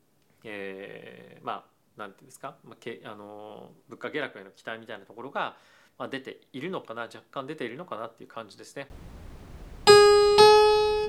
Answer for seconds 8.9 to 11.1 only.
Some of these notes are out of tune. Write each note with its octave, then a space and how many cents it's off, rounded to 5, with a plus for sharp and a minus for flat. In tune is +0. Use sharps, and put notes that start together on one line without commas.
G#4 -15
G#4 +35